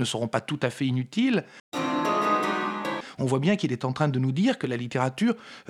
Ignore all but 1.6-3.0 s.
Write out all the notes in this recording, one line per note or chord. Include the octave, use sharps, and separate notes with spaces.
A2 E3 G3 C4 D4 F4
G#3 A3 F4 G#4 C#5 D#5
F#3 G#3 B3 D#4
F#3 G#3 D4 D#4 G4
E4 C5 C#5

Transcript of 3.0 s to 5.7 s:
on voit bien qu'il est en train de nous dire que la littérature